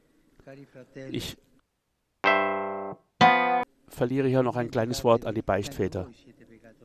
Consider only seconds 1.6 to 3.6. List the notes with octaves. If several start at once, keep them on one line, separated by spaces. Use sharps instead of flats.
G2 C5 E5
F3 B3